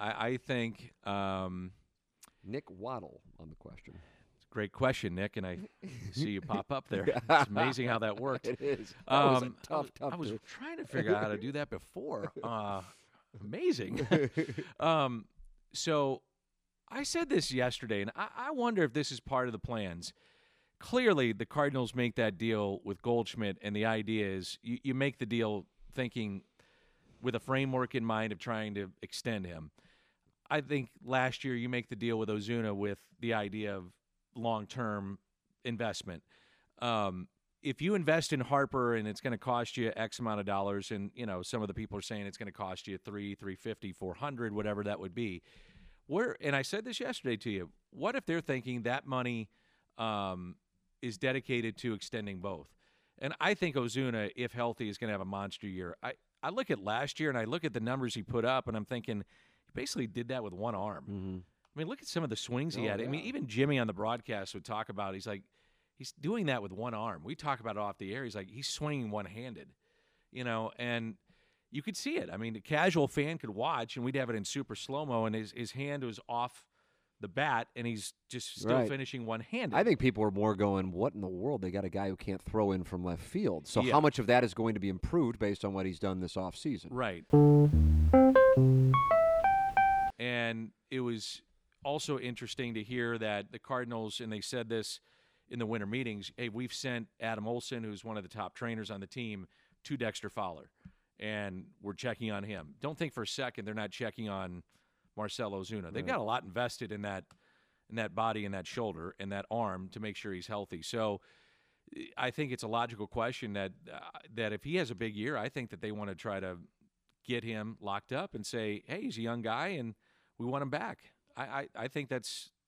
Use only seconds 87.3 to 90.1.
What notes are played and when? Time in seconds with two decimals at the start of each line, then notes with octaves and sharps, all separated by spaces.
87.33 D3
87.73 D#2
88.14 C4
88.36 C5
88.57 C3
88.94 C#6
89.11 E5
89.44 G5
89.77 G5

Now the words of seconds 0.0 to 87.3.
I, I think um, Nick Waddle on the question. it's a great question, Nick, and I see you pop up there. It's amazing how that worked. It is. That was a Um, I was. I was trying to figure out how to do that before. Uh, amazing. um, so I said this yesterday, and I, I wonder if this is part of the plans. Clearly, the Cardinals make that deal with Goldschmidt, and the idea is you, you make the deal thinking with a framework in mind of trying to extend him. I think last year you make the deal with Ozuna with the idea of long term investment. Um, if you invest in Harper and it's going to cost you X amount of dollars, and you know some of the people are saying it's going to cost you three, three fifty, four hundred, whatever that would be. Where and I said this yesterday to you. What if they're thinking that money um, is dedicated to extending both? And I think Ozuna, if healthy, is going to have a monster year. I, I look at last year and I look at the numbers he put up, and I'm thinking he basically did that with one arm. I mean, look at some of the swings he Mm-hmm. Oh, had. I mean, even Jimmy on the broadcast would talk about. He's like, he's doing that with one arm. We talk about it off the air. He's like, he's swinging one handed, you know, and you could see it. I mean, the casual fan could watch, and we'd have it in super slow mo, and his his hand was off the bat, and he's just still Right. finishing one handed. I think people are more going, "What in the world? They got a guy who can't throw in from left field." So Yeah. how much of that is going to be improved based on what he's done this offseason? Right.